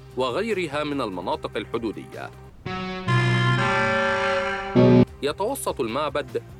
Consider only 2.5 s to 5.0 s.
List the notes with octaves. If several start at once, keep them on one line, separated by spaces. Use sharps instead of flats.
F#3
B1 F4
G3 C#5 A5
D#2 B2 F#3 G#3 C#5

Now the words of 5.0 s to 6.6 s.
يتوسط المعبد